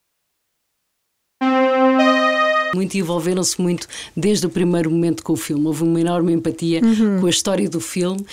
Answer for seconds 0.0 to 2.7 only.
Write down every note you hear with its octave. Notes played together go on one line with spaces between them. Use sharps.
C4
D#5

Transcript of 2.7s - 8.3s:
muito e envolveram-se muito desde o primeiro momento com o filme. Houve uma enorme empatia uhum. com a história do filme